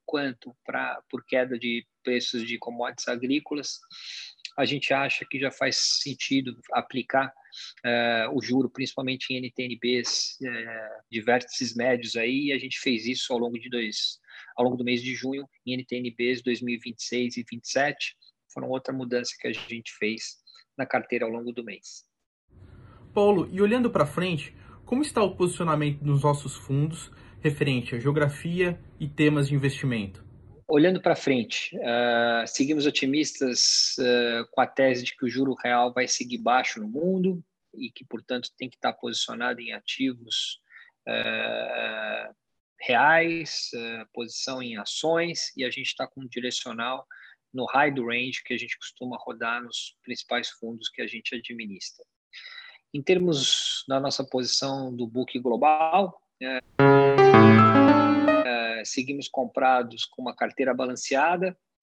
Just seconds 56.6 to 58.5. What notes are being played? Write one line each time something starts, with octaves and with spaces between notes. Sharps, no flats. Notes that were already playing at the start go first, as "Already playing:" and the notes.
C#3
G4
A2
E6
C#4
D4
D#5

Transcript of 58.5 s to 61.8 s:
seguimos comprados com uma carteira balanceada,